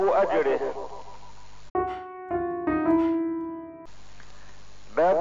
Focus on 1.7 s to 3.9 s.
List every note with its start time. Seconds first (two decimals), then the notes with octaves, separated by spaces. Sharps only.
1.75 F#4
2.31 F4
2.67 D#4
2.85 E4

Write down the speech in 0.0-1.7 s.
أجره.